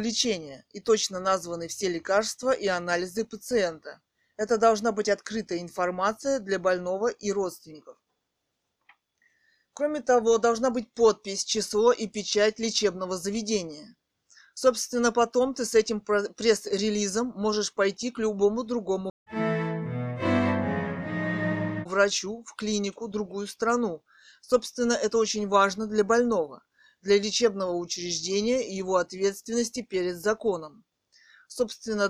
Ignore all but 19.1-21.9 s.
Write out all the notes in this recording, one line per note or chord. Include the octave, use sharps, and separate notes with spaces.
E3 A3 E4 A4
B2
G2 B3 D4 E4 F#4 C5
F2 C#3 E3 G#3
A2 F3 G3 G#3 D#4